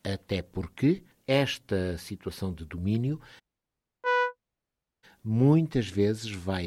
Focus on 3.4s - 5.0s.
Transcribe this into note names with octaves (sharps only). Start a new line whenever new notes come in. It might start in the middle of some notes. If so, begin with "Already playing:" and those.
B4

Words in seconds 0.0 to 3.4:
até porque esta situação de domínio